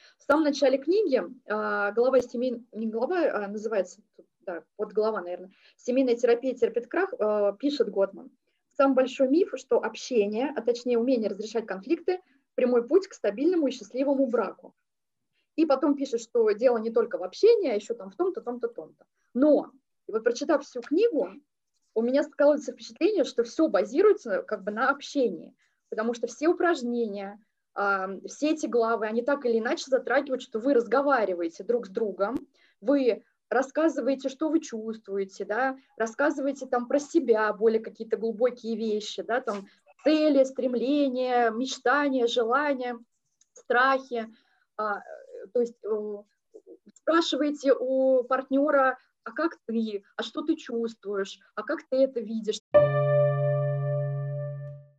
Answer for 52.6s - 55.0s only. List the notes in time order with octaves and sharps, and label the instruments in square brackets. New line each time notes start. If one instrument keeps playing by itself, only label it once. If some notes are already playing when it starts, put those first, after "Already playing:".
[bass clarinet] C#3 [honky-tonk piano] D5